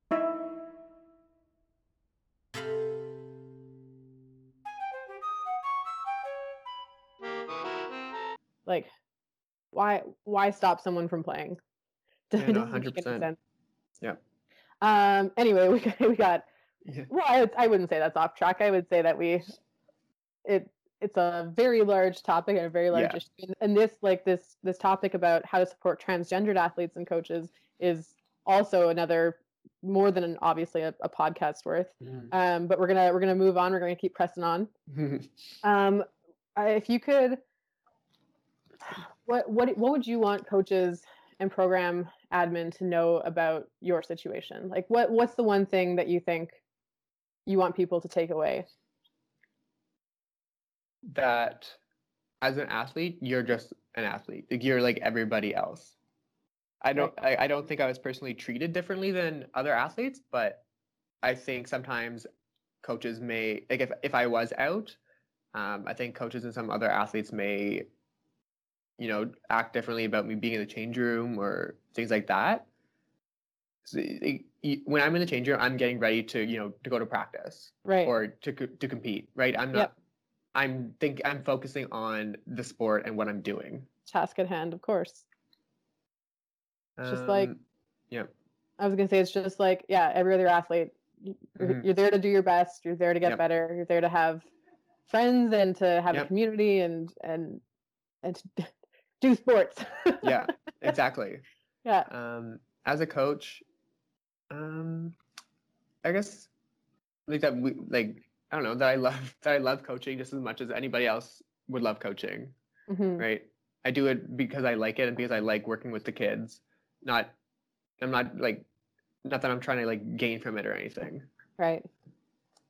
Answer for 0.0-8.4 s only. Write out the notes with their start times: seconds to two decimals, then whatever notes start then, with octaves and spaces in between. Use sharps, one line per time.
0.11 D#4 E4 E5
2.54 C3 A4 C5 F5 B5
4.65 G#5
4.80 G5
4.93 C5
5.08 G4
5.22 D#6
5.45 F#5
5.63 C#6
5.85 E6
6.06 G5
6.25 C#5
6.65 B5
7.22 A#3 G4
7.49 E3 C#6 D#6
7.64 E4 F#4 A#4
7.90 C4
8.13 A4 A#5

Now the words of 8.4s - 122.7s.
like why why stop someone from playing? Yeah, no, 100%. Yeah. Um anyway, we got we got yeah. well I, I wouldn't say that's off track. I would say that we it it's a very large topic and a very large yeah. issue. And this like this this topic about how to support transgendered athletes and coaches is also another more than an, obviously a, a podcast worth. Mm. Um, but we're gonna we're gonna move on. We're gonna keep pressing on. um, if you could, what what what would you want coaches and program admin to know about your situation? Like, what what's the one thing that you think you want people to take away? That as an athlete, you're just an athlete. Like you're like everybody else. I don't I, I don't think I was personally treated differently than other athletes, but I think sometimes coaches may like if if I was out, um, I think coaches and some other athletes may, you know, act differently about me being in the change room or things like that. So, it, when I'm in the change room, I'm getting ready to you know to go to practice, right, or to to compete, right. I'm not. Yep. I'm think I'm focusing on the sport and what I'm doing. Task at hand, of course. It's just um, like, yeah. I was gonna say it's just like yeah, every other athlete. You're, mm-hmm. you're there to do your best. You're there to get yep. better. You're there to have friends and to have yep. a community and and and to do sports. yeah, exactly. Yeah. Um, as a coach, um, I guess like that we like I don't know that I love that I love coaching just as much as anybody else would love coaching, mm-hmm. right? I do it because I like it and because I like working with the kids not I'm not like not that I'm trying to like gain from it or anything. Right.